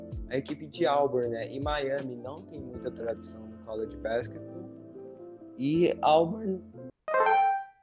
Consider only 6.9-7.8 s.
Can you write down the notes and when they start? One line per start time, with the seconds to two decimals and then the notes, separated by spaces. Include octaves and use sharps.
7.08 D#5
7.14 C5
7.20 A4
7.26 G5